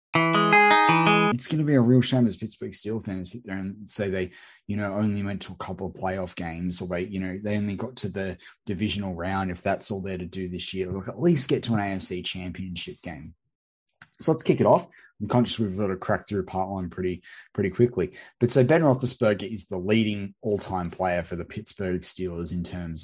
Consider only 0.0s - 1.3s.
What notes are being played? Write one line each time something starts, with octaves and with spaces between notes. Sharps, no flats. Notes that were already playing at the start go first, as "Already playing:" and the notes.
E3
G#3
G#4
D#4
E3
G#3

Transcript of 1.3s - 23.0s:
It's going to be a real shame as Pittsburgh Steel fans sit there and say they, you know, only went to a couple of playoff games or they, you know, they only got to the divisional round if that's all they're to do this year. Look, at least get to an AFC championship game. So let's kick it off. I'm conscious we've got to crack through part one pretty pretty quickly. But so Ben Roethlisberger is the leading all-time player for the Pittsburgh Steelers in terms